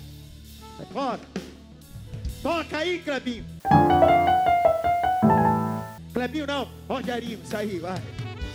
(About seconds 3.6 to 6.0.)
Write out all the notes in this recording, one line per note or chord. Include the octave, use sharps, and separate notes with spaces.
G5
F2 D3 F3 G#5
F#5
E5
F5
F#5
F5
E5
F5
F#5
A2 E3 G3
A5
G#5
A5